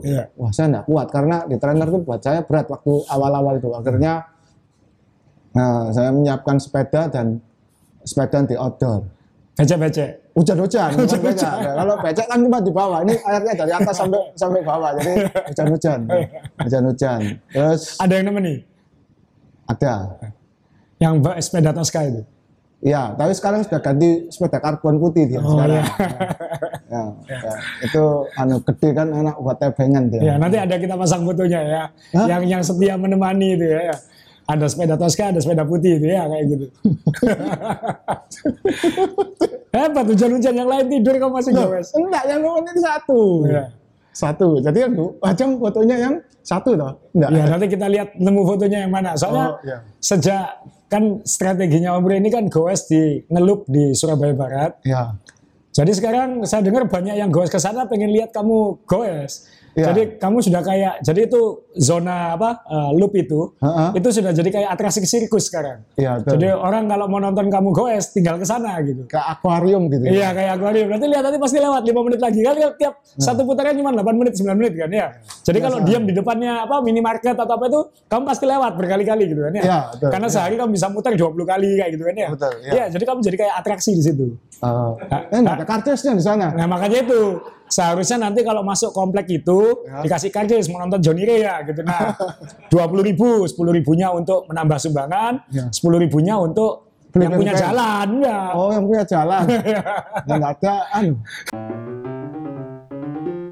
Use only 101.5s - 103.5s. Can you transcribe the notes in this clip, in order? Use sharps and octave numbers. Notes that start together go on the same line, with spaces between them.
A2
A#2
B2
C3
D3
D#3
C#3
C3
C#3
D3
D#3
F3